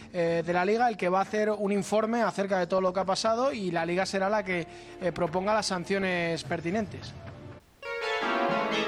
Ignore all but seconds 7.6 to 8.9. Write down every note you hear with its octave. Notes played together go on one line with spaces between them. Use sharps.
A#4 C#5
A4 B4 C#5 F5 G#5 A5
A#3 B3 C#4 E4 F4 G4
E3 G#3 A3 C#4
G#4 A4 D#5 E5 A#5 D6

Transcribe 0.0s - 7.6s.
eh, de la liga, el que va a hacer un informe acerca de todo lo que ha pasado y la liga será la que eh, proponga las sanciones pertinentes.